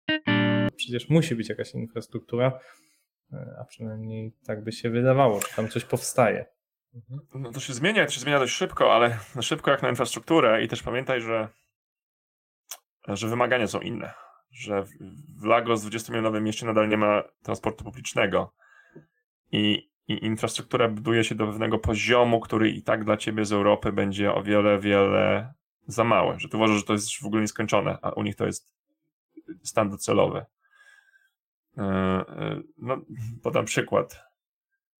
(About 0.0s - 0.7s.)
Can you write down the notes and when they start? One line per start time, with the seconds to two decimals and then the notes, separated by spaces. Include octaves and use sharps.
0.09 D#4
0.27 A#2 G3 D4